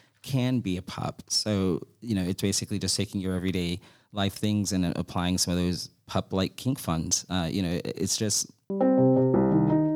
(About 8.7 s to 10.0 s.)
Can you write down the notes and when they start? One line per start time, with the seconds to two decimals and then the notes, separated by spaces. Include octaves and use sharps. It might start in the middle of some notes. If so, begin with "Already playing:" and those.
Already playing: G3
8.80 C4
8.98 C3
9.16 C3
9.34 C2
9.51 D#3
9.70 D#4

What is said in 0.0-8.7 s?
can be a pup. So you know it's basically just taking your everyday life things and applying some of those pup-like kink funds. Uh, you know, it's just